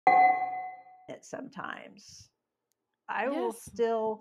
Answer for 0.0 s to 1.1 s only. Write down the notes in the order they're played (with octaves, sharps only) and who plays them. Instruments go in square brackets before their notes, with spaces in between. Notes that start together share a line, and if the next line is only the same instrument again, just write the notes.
[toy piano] F#5